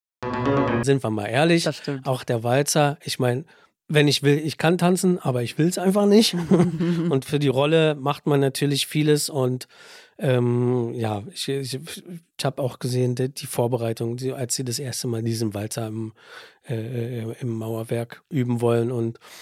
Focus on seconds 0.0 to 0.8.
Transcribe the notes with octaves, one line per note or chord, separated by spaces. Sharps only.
B2
B2
C#3
B2
A#2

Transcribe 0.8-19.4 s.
Sind wir mal ehrlich. Auch der Walzer, ich meine, wenn ich will, ich kann tanzen, aber ich will es einfach nicht. und für die Rolle macht man natürlich vieles und ähm, ja, ich, ich, ich habe auch gesehen, die, die Vorbereitung, die, als sie das erste Mal diesen Walzer im, äh, äh, im Mauerwerk üben wollen und